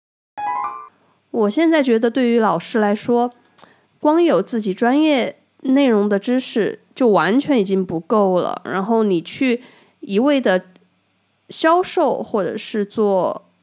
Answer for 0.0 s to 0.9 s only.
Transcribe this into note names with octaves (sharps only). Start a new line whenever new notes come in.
G#5
B5
C6
D6